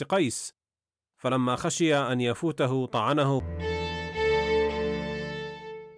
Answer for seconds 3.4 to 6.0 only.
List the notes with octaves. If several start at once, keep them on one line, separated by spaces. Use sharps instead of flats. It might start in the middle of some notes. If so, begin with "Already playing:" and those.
Already playing: E2 D3 F3
A4
D2 D3 F3 A4
A4